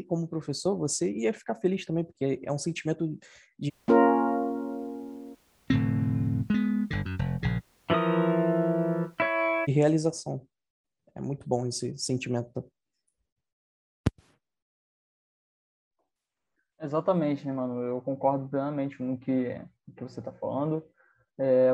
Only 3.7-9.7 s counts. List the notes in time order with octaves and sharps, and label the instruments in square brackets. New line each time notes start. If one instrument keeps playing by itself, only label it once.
[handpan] A#3 C#4 F4 A#4
[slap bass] F1 A2 D3 C4
G#3 B3
G1 D3
F#2
F1
A#1 C#3
[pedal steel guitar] E3 F3 E4 A#4 D#6
E4 C#5